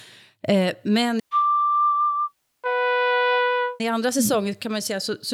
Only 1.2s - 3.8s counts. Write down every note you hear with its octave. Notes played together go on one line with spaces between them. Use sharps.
D6
B4 F#5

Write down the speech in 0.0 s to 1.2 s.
Eh, men